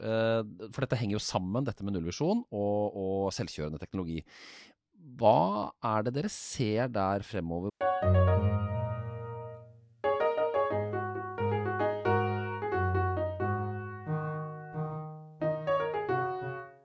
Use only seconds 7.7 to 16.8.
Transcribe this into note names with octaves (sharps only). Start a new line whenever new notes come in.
C#5 F#5
F#2 D#5
C#5
A#4 D#5
G#2
A#2
G#4 C#5
A#4 D#5
A#4 D#5
G#4 C#5
G#2 D#4 G#4
F#4
F#4
G#2 A#4
G#4
F#4
D#4 G#4
G#2 F#4 A#4
G#4
F#2 F#4
F#4
D#4
G#2 F#4
D#3
D#3
D#3 D#4
C#5
A#4
G#4
C#3 F#4
C#3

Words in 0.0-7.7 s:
for dette henger jo sammen, dette med nullvisjon og, og selvkjørende teknologi. Hva er det dere ser der fremover?